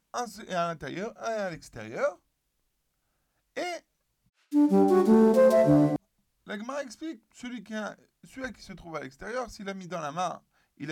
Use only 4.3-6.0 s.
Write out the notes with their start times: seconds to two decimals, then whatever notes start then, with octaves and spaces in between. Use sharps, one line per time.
4.53 D4
4.70 G3
4.89 F#4
5.07 A3
5.35 C5
5.51 E5
5.66 D3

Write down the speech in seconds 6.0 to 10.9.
la Gemara explique, celui qui, se trouve à l'extérieur, s'il a mis dans la main, il